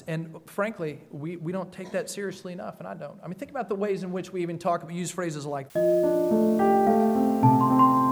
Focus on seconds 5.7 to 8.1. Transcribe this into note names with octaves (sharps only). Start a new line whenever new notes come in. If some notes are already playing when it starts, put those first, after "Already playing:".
F3 D#5
D4
A3
G4
A3 F5
C4
C3 A5
C6
C4
C6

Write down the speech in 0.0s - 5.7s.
And frankly, we, we don't take that seriously enough, and I don't. I mean, think about the ways in which we even talk, about, use phrases like